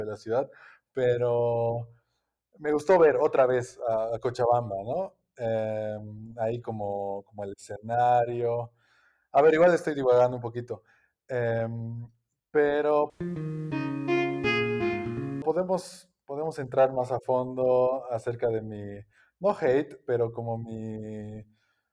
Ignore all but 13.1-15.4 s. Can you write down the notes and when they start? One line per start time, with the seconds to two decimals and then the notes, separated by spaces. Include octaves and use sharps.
13.20 F3
13.36 D#3
13.72 C#3 D#4
14.08 F4
14.44 A#2 G#4
14.81 G#2 F4
14.93 G#2
15.06 A#2
15.17 C#3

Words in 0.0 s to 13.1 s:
de la ciudad, pero me gustó ver otra vez a, Cochabamba, ¿no? Eh, ahí como, como el escenario. A ver, igual estoy divagando un poquito. Em, pero